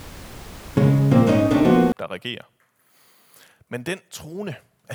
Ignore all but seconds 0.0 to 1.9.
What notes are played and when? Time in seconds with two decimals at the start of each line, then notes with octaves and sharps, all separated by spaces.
0.77 C#3 G#3
1.11 A#2 F3 A#3 C4
1.27 G#2 G#3 C#4 D#4 D#5
1.51 C3 A3 D4 D#4
1.65 F3 A#3 B3 F#4